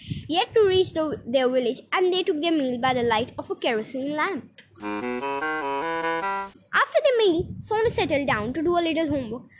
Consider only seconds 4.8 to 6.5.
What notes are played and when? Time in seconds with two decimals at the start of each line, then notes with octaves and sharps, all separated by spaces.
4.81 G#2
5.02 B2
5.21 C#3
5.41 D#3
5.62 C#3
5.82 E3
6.02 E3
6.22 G3